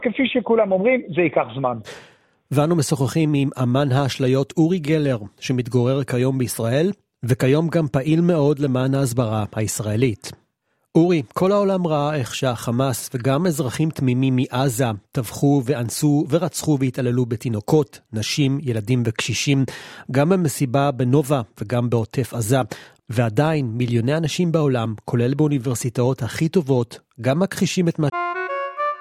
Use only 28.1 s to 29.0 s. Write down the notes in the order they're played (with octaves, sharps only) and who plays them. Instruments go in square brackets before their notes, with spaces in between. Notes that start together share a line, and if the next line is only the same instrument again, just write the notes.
[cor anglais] F4
F#4
C#5
D5